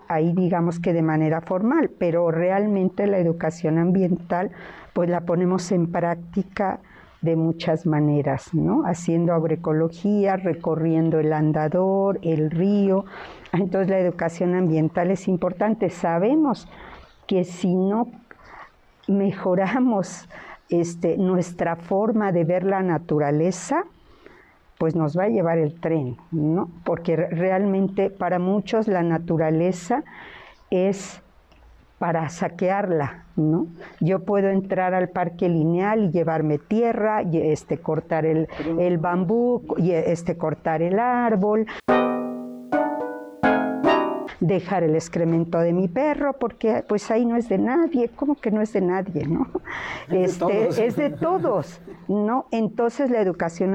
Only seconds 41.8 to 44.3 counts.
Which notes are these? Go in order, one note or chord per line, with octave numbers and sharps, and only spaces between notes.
B3 G4 A4 C5 D#5 F#5
D4 D#4 D5 F#5
B4
A3 C4 D#4 F5 F#5 G#5
D4 E4 F#4 G4 D#5 A#5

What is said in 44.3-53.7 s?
dejar el excremento de mi perro, porque pues ahí no es de nadie, ¿cómo que no es de nadie, no? Es de Este, todos. es de todos, ¿no? Entonces la educación